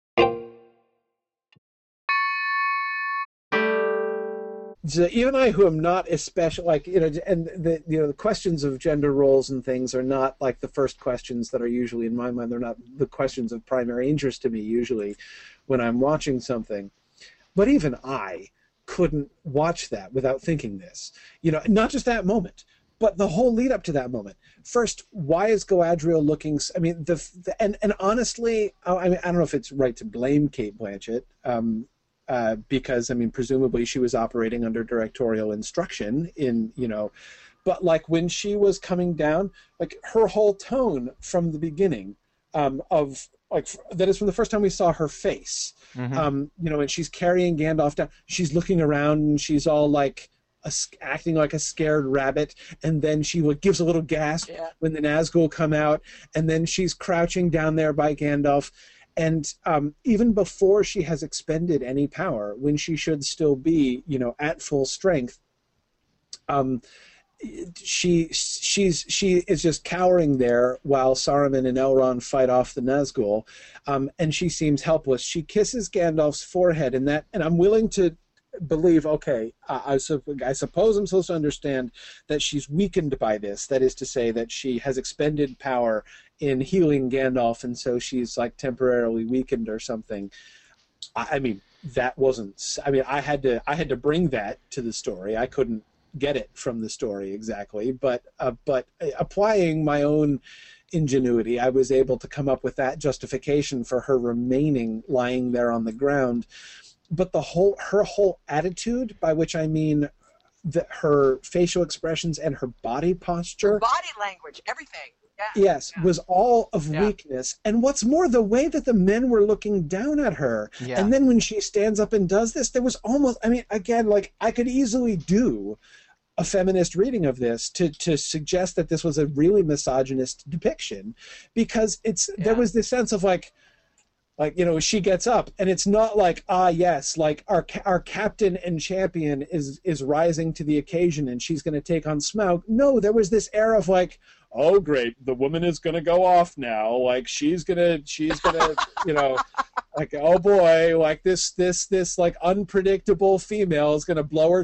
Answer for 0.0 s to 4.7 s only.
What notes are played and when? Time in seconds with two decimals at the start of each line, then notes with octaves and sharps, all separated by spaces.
0.18 A#2 F4 C5 G5
2.09 C#6 A6 C#7
3.52 G3 A3 G4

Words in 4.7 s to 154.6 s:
even I who am not especially like you know and the you know the questions of gender roles and things are not like the first questions that are usually in my mind they're not the questions of primary interest to me usually when I'm watching something but even I couldn't watch that without thinking this you know not just that moment but the whole lead up to that moment first why is Galadriel looking I mean the, the and and honestly I, I mean I don't know if it's right to blame Cate Blanchett um, uh, because I mean, presumably she was operating under directorial instruction in you know, but like when she was coming down, like her whole tone from the beginning um, of like that is from the first time we saw her face, Mhm. um, you know, and she's carrying Gandalf down. She's looking around and she's all like. A, acting like a scared rabbit, and then she like, gives a little gasp Yeah. when the Nazgul come out, and then she's crouching down there by Gandalf. And um, even before she has expended any power, when she should still be, you know, at full strength, um, she she's she is just cowering there while Saruman and Elrond fight off the Nazgul, um, and she seems helpless. She kisses Gandalf's forehead, and that, and I'm willing to believe. Okay, I, I, sup- I suppose I'm supposed to understand that she's weakened by this. That is to say, that she has expended power in healing Gandalf, and so she's like temporarily weakened or something. I, I mean, that wasn't. I mean, I had to I had to bring that to the story. I couldn't get it from the story exactly, but uh, but applying my own ingenuity, I was able to come up with that justification for her remaining lying there on the ground. But the whole her whole attitude, by which I mean the, her facial expressions and her body posture, Body language, everything. Yeah. yes, Yeah. was all of Yeah. weakness. And what's more, the way that the men were looking down at her. Yeah. And then when she stands up and does this, there was almost, I mean, again, like I could easily do a feminist reading of this to, to suggest that this was a really misogynist depiction because it's there was this sense of like like you know she gets up and it's not like ah yes like our our captain and champion is is rising to the occasion and she's going to take on Smaug. No there was this air of like oh great the woman is going to go off now. Like she's going to she's going to you know like oh boy like this this this like unpredictable female is going to blow her